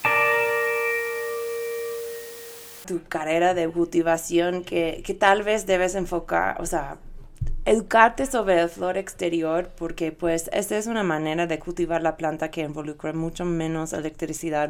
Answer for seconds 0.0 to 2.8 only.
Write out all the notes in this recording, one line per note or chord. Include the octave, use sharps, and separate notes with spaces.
A#4 D5 A5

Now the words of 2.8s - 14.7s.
tu carrera de cultivación, que, que tal vez debes enfocar, o sea, educarte sobre el flor exterior, porque pues esta es una manera de cultivar la planta que involucra mucho menos electricidad,